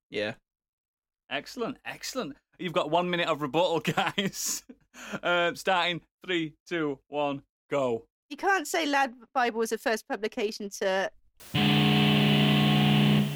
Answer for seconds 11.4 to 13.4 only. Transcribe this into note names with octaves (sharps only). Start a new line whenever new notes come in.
D3 G#3